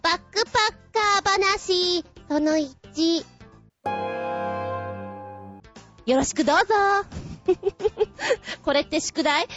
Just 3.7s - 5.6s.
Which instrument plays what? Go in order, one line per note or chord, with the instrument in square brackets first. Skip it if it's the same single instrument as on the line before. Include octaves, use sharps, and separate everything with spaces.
[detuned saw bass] G2 [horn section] E3 A#3 [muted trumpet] C5 [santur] G#5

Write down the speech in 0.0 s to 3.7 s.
クパッカー話、その1。